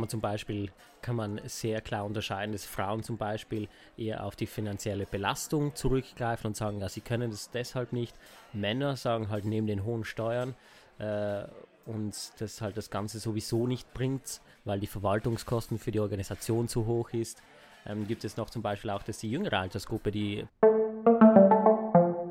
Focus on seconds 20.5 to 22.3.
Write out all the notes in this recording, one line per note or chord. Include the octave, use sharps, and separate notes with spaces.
A3
A#3
A3
G3
A3
A3
F3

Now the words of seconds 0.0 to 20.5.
man zum Beispiel kann man sehr klar unterscheiden, dass Frauen zum Beispiel eher auf die finanzielle Belastung zurückgreifen und sagen, ja, sie können das deshalb nicht. Männer sagen halt neben den hohen Steuern äh, und das halt das Ganze sowieso nicht bringt, weil die Verwaltungskosten für die Organisation zu hoch ist. Ähm, gibt es noch zum Beispiel auch, dass die jüngere Altersgruppe, die